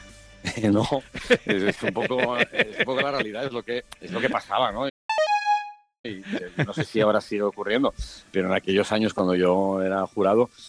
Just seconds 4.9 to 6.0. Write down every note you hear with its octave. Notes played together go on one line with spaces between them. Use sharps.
A5
D#5
G#5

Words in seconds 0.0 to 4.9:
no, es, un poco, la realidad, es lo que es lo que pasaba, ¿no?